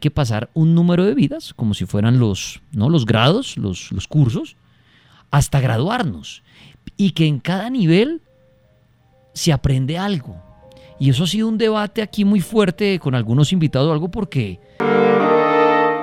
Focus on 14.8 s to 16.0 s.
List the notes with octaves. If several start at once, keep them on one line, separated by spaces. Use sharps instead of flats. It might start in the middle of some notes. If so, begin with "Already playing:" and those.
Already playing: D3 G3 A#3
D#3 A#3 D4 A4 D#5